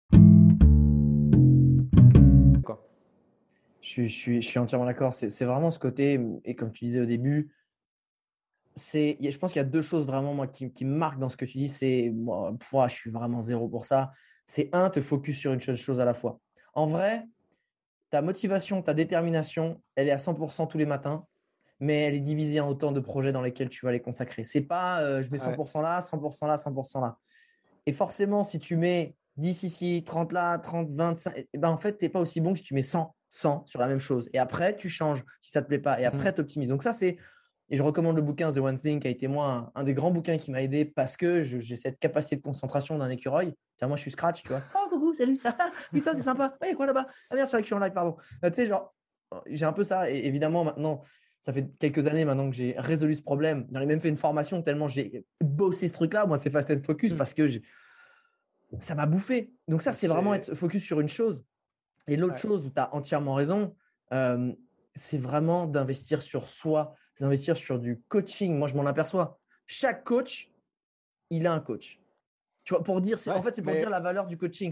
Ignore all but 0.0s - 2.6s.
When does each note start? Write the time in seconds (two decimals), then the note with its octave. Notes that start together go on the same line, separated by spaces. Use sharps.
0.13 G#2 E3
0.61 D2
1.33 F1
1.93 G2 B2
2.15 C2 C#3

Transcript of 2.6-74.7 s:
quoi. Je suis, entièrement d'accord. C'est vraiment ce côté et comme tu disais au début, je pense qu'il y a deux choses vraiment moi qui, qui me marquent dans ce que tu dis. C'est moi, moi, je suis vraiment zéro pour ça. C'est un, te focus sur une seule chose à la fois. En vrai, ta motivation, ta détermination, elle est à 100% tous les matins, mais elle est divisée en autant de projets dans lesquels tu vas les consacrer. C'est pas, euh, je mets 100% là, 100% là, 100% là. Et forcément, si tu mets 10 ici, 30 là, 30, 25, et ben en fait, tu n'es pas aussi bon que si tu mets 100, 100 sur la même chose. Et après, tu changes si ça te plaît pas. Et après, mm. tu optimises. Donc ça, c'est et je recommande le bouquin The One Thing qui a été moi un, des grands bouquins qui m'a aidé parce que j'ai cette capacité de concentration d'un écureuil. Tiens, moi je suis Scratch, tu vois. Oh coucou, salut, ça. Putain, c'est sympa. Ouais, quoi là-bas Ah merde, c'est vrai que je suis en live, pardon. Euh, tu sais, genre, j'ai un peu ça. Et évidemment, maintenant, ça fait quelques années maintenant que j'ai résolu ce problème. J'en ai même fait une formation tellement j'ai bossé ce truc-là. Moi, c'est Fast and Focus mm. parce que ça m'a bouffé. Donc ça, c'est vraiment être focus sur une chose. Et l'autre chose où tu as entièrement raison, euh, c'est vraiment d'investir sur soi, c'est d'investir sur du coaching. Moi, je m'en aperçois. Chaque coach, il a un coach. Tu vois, pour dire, en fait, c'est pour dire la valeur du coaching.